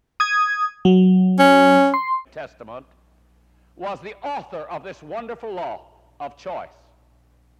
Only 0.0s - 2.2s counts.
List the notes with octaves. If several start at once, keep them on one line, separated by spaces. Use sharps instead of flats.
D#6 G#6
F#3
C#4
C6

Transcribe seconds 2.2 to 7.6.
Testament was the author of this wonderful law of choice.